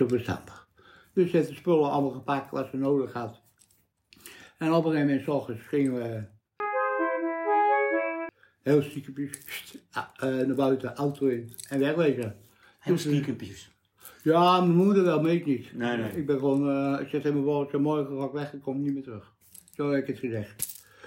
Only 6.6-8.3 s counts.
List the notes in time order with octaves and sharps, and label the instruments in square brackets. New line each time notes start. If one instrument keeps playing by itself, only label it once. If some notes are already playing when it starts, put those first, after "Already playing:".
Already playing: [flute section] G#4
C5
E4
E4
G#4
C#5
E4